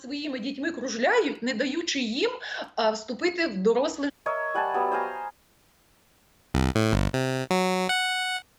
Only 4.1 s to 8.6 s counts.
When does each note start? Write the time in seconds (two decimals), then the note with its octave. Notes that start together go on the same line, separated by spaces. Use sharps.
4.26 A#4 C#5 D#5 E5
4.54 G3 F#5 G#5 A5
4.74 F#3 G3 B3
4.92 C5 F5 G#5 A#5
6.54 C2
6.75 A2
6.93 G1
7.14 C3
7.51 F#3
7.89 F#5